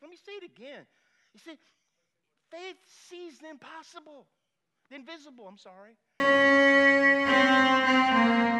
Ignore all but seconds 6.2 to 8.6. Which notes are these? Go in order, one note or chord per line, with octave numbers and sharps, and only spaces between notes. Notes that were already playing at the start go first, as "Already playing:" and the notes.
Already playing: C#4
C4
C4
A#3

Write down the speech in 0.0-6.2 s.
Let me say it again. You see, faith sees the impossible, the invisible, I'm sorry.